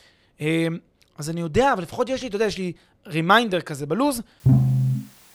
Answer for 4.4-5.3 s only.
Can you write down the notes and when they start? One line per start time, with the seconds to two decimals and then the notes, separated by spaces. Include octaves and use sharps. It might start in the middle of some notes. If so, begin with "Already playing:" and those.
4.46 C3
4.49 C4
4.52 G#3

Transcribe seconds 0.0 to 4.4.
אמ, אז אני יודע, אבל לפחות יש לי, אתה יודע, יש לי רימיינדר כזה בלוז,